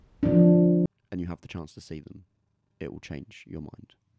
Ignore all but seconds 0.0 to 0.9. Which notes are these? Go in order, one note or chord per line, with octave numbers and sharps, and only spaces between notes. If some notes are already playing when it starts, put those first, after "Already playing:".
F3 D4